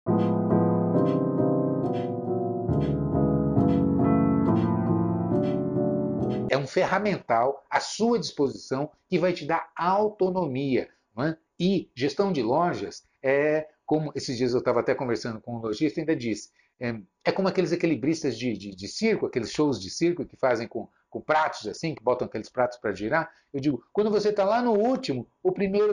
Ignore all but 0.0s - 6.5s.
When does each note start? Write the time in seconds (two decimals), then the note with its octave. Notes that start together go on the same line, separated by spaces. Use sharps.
0.06 A2 F3 G#3 B3
0.50 A2 F3 G#3 B3
0.93 C#3 E3 G3 C4 D#4
1.38 C#3 E3 G3 C4 D#4
1.82 A#2 F#3 B3
2.25 A#2 F#3 B3
2.68 D2 C#3 E3 G#3
3.12 D2 C#3 E3 G#3
3.56 F#2 C#3 E3 A3
3.99 F#2 C#3 E3 A3
4.44 A2 F3 A#3
4.87 A2 F3 A#3
5.31 C#3 F#3 A3 D4
5.75 C#3 F#3 A3 D4
6.18 C2 B2 G#3